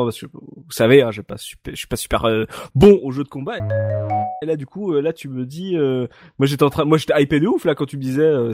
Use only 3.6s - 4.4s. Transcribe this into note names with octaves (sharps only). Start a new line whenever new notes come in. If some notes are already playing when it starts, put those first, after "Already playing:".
Already playing: G#2 E5
C#5
D#5
F#5